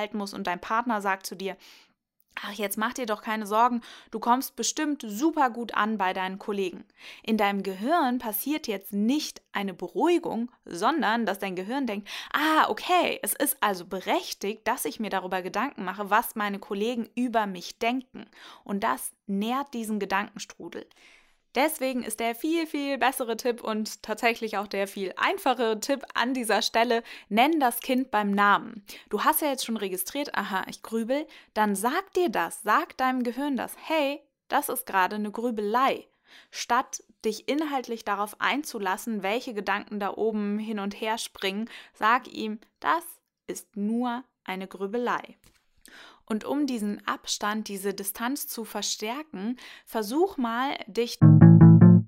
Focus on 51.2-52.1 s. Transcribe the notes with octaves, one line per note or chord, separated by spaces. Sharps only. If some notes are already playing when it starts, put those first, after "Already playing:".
A2 D#3
A2 E3
A2 E3
A2 F3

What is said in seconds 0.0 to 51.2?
halten musst und dein Partner sagt zu dir, Ach, jetzt mach dir doch keine Sorgen, du kommst bestimmt super gut an bei deinen Kollegen. In deinem Gehirn passiert jetzt nicht eine Beruhigung, sondern dass dein Gehirn denkt, ah, okay, es ist also berechtigt, dass ich mir darüber Gedanken mache, was meine Kollegen über mich denken. Und das nährt diesen Gedankenstrudel. Deswegen ist der viel, viel bessere Tipp und tatsächlich auch der viel einfachere Tipp an dieser Stelle, nenn das Kind beim Namen. Du hast ja jetzt schon registriert, aha, ich grübel, dann sag dir das, sag deinem Gehirn das, hey, das ist gerade eine Grübelei. Statt dich inhaltlich darauf einzulassen, welche Gedanken da oben hin und her springen, sag ihm, das ist nur eine Grübelei. Und um diesen Abstand, diese Distanz zu verstärken, versuch mal, dich